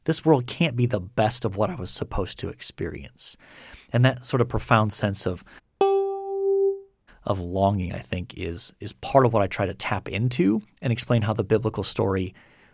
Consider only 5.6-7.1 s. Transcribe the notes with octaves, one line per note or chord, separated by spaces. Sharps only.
G4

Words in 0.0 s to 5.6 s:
This world can't be the best of what I was supposed to experience. And that sort of profound sense of